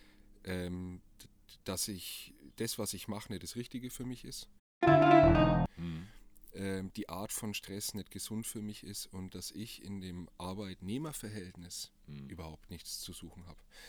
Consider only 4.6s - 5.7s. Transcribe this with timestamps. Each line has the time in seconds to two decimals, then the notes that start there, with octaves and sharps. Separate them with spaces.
4.83 F4
4.87 D3 E4
5.02 F4
5.11 E4
5.23 E1
5.35 D#4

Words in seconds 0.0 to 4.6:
ähm, dass ich das, was ich mache, nicht das Richtige für mich ist.